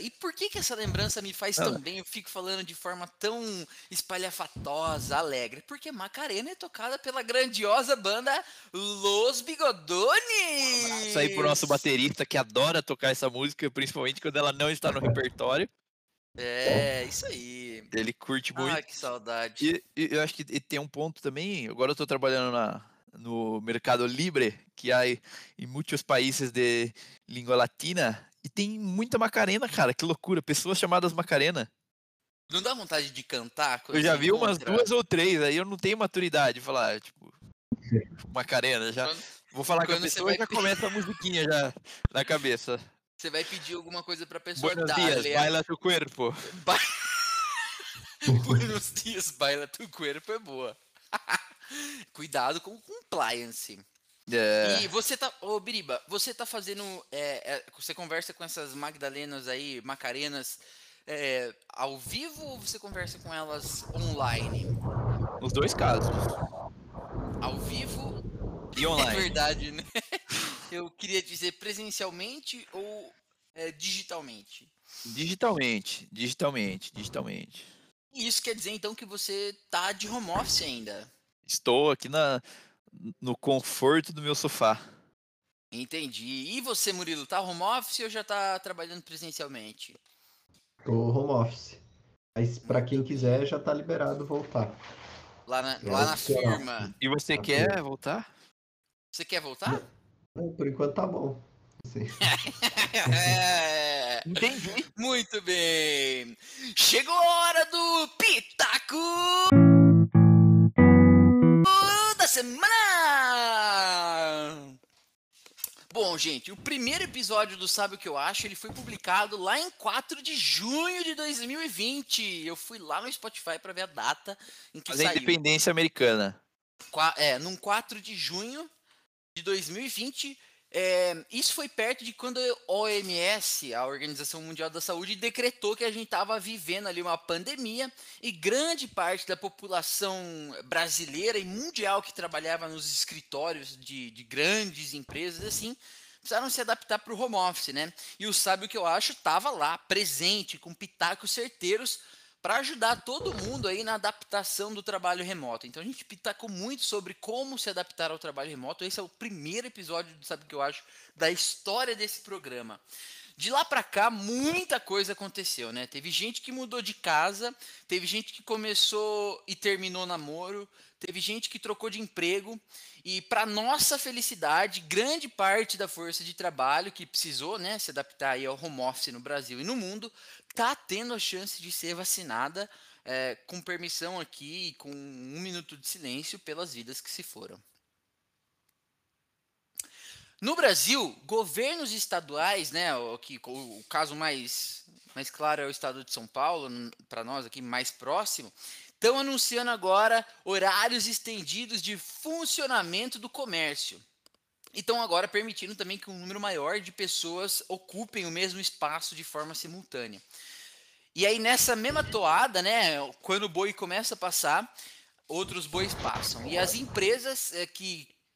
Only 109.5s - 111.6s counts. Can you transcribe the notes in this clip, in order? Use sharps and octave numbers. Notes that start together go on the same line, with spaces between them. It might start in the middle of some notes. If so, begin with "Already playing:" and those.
A2 E3 C#4
A2 E3
F#2 E3 B3
E3